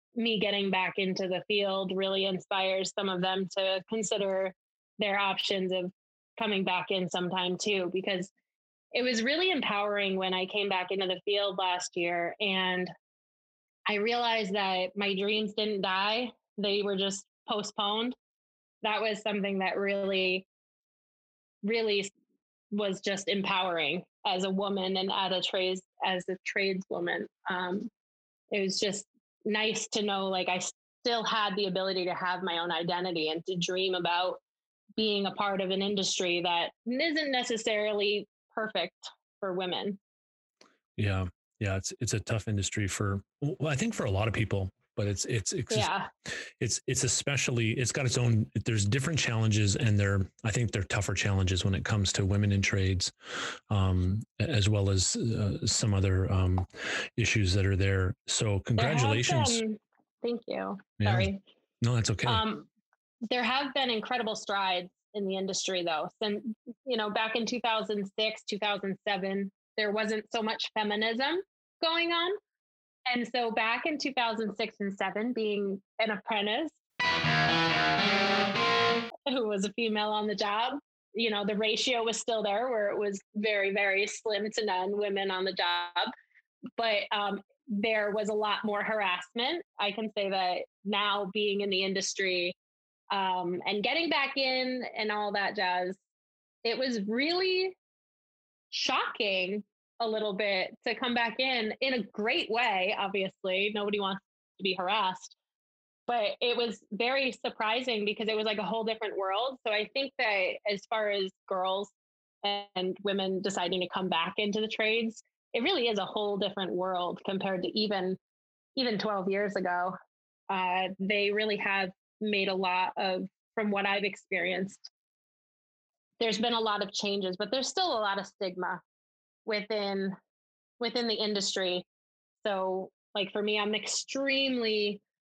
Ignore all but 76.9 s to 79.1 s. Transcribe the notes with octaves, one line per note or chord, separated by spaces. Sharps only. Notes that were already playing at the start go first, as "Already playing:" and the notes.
E2 B4
D#2
E3
D#2
G3 G#3
A#3 C5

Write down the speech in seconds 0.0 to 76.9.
me getting back into the field really inspires some of them to consider their options of coming back in sometime too because it was really empowering when I came back into the field last year and I realized that my dreams didn't die they were just postponed that was something that really really was just empowering as a woman and at a trades as a tradeswoman. Um, it was just nice to know like I still had the ability to have my own identity and to dream about being a part of an industry that isn't necessarily perfect for women. Yeah. Yeah, it's it's a tough industry for well, I think for a lot of people but it's it's it's yeah. it's it's especially it's got its own there's different challenges and they're i think they're tougher challenges when it comes to women in trades um, as well as uh, some other um, issues that are there. So congratulations. been, thank you. Yeah. sorry. No that's okay. Um, there have been incredible strides in the industry though since you know back in 2006 2007 there wasn't so much feminism going on and so back in 2006 and 7, being an apprentice